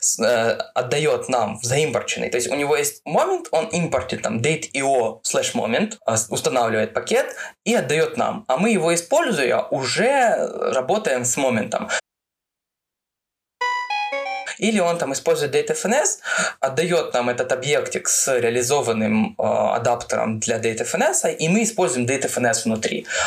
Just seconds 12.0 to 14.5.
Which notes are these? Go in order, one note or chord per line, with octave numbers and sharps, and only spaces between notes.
B5
G#5
C#5
G5